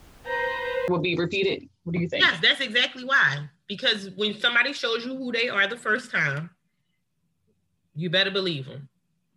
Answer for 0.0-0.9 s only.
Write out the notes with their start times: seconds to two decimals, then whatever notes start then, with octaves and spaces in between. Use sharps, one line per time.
0.24 B4 C5 A#5 G6